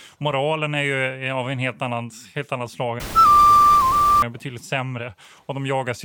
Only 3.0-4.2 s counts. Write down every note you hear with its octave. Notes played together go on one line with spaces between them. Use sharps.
E6
D6
C6
D6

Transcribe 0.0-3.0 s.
moralen är ju av en helt annan, helt annat slag,